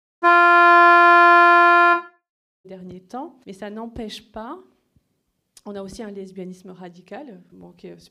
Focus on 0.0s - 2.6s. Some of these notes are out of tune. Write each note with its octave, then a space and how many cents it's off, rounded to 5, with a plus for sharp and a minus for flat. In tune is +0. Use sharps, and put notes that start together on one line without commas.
F4 -15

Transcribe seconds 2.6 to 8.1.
derniers temps. Mais ça n'empêche pas on a aussi un lesbianisme radical, qui est